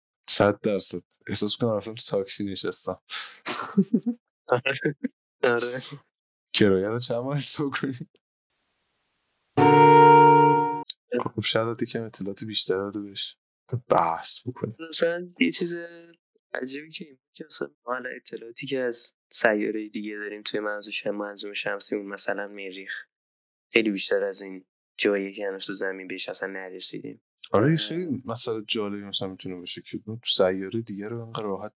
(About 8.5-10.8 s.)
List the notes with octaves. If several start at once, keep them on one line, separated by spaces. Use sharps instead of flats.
D3 F#4 A#4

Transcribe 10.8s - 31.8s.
خب شاید کم اطلاعات بیشتر رو بهش. بحث بکنیم. مثلا یه چیز عجیبی که این که مثلا ما حالا اطلاعاتی که از سیاره دیگه داریم توی منظوم شم منظوم شمسیمون مثلا مریخ خیلی بیشتر از این جایی که هنوز تو زمین بهش اصلا نرسیدیم. آره این خیلی مسئله جالبی مثلا می‌تونه باشه که تو سیاره دیگه رو انقدر راحت